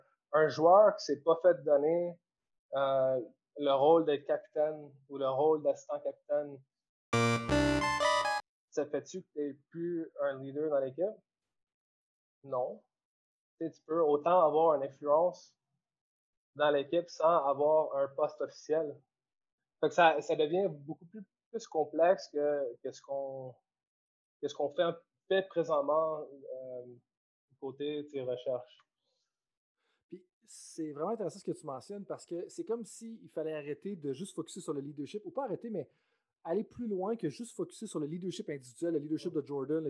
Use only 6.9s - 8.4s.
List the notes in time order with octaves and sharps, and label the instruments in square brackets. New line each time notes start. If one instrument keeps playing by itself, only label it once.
[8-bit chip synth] A#2 A#3 D6
C2 D4
A5 C6
D5 D#5 B5
G#5